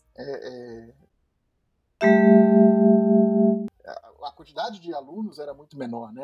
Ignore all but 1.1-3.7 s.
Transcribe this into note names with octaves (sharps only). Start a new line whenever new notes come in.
G3 A3 G4 E5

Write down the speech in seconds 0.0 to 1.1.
É, é,